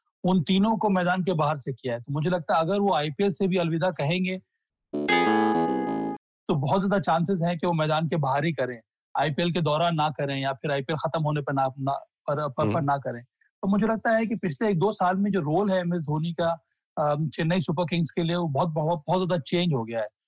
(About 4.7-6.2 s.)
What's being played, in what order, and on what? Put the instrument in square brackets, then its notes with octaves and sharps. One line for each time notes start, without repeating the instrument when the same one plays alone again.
[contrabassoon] D2
[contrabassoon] F2 [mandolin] B3 G#4
[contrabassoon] A2
E2
C2
A1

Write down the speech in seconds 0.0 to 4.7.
उन तीनों को मैदान के बाहर से किया है। तो मुझे लगता है अगर वो आईपीएल से भी अलविदा कहेंगे